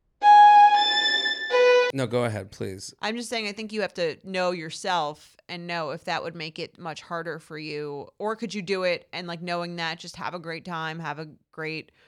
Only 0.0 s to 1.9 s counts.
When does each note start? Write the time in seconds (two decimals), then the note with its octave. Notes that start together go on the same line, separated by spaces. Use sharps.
0.22 G#5
0.77 A6
1.51 B4